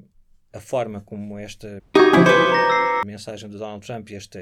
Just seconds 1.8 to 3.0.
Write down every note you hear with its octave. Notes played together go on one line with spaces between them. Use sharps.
D#4 F#4 G4 D6 G6 G#6
C#2 B2 F3 C#4 E4
B4 C5 D6 C#7
A#5 A#6
E6 C7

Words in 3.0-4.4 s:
mensagem de Donald Trump e esta,